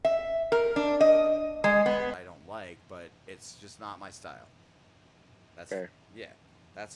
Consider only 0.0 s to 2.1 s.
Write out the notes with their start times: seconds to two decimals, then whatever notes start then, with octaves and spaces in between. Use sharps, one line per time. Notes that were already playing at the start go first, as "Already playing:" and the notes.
0.05 E5
0.52 A#4
0.76 D4
1.01 D#5
1.64 G#3
1.86 B3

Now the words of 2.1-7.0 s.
I don't like, but it's just not my style. That's Fair. yeah, that's